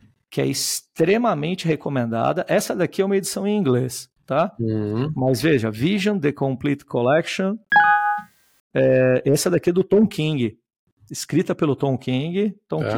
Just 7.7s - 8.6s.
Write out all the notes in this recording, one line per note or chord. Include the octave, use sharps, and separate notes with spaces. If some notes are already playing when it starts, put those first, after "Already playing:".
G#5 D#6 F#6 G#6